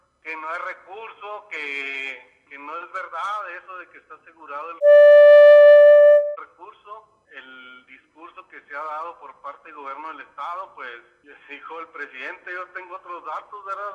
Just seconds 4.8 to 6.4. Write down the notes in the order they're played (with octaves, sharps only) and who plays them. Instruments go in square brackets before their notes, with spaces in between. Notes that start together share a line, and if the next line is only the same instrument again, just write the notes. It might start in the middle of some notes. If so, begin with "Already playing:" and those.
[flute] D5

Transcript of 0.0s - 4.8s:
Que no hay recurso, que que no es verdad eso de que está asegurado el